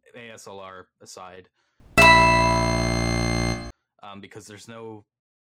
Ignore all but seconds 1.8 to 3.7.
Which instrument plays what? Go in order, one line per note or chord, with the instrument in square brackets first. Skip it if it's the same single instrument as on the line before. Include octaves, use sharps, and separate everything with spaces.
[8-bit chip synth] A#1 C7 [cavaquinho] E5 B5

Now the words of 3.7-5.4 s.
um, because there's no,